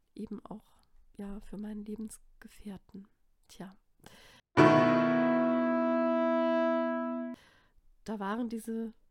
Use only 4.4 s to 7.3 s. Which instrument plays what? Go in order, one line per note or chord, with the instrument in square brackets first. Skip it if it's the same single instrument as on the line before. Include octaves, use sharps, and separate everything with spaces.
[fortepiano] B2 D#3 A3 [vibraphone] B3 [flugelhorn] E4